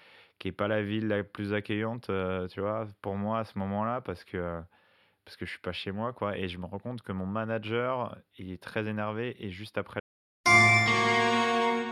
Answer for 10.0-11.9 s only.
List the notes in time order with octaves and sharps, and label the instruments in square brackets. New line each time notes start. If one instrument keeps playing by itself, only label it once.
[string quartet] A2 D6 A6 [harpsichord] F4
[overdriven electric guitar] A#3 [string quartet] F#4 C#6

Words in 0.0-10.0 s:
qui est pas la ville la plus accueillante, euh, tu vois, pour moi à ce moment-là, parce que parce que je suis pas chez moi, quoi. Et je me rends compte que mon manager il est très énervé et juste après